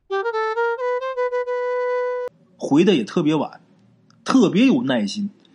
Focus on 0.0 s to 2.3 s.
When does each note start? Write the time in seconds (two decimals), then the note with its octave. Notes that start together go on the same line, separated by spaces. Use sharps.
0.10 G4
0.23 A#4
0.32 A4
0.55 A#4
0.77 C5
0.81 B4
1.00 C5
1.16 B4
1.30 B4
1.45 B4